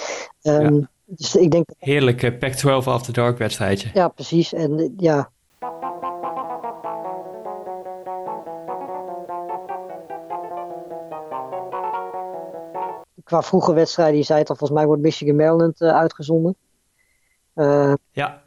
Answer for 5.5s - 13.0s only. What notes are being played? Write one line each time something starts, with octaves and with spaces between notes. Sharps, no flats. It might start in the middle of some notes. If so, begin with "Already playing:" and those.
E3 B3
F3 C4
F3 C4
E3 C4
C4
E3
B3
E3 A#3
E3 A3
F#3
F#3
A3
F#3 G#3
F#3
F#3
F#3
E3 A3
E3
F#3 B3
C#4
F#3
D4
F3
F3
F#3 A4
F#3 G4
E3 F#4
E3 G4
F3 G#4
A4
F3
D5
E3
E3
D#3 D#5
C3 D5
F#3 C#5
F#3 B4
A4
F#3 A#4
F#3
E3
E3
F#3 A4
A#4
A4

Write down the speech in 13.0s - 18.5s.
qua vroege wedstrijden, je zei het al, volgens mij wordt Michigan Maryland uh, uitgezonden. Uh, ja.